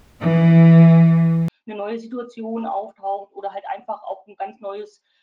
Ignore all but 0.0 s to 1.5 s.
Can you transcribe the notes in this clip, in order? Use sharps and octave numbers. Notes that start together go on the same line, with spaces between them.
E3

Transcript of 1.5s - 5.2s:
eine neue Situation auftaucht oder halt einfach auch ein ganz neues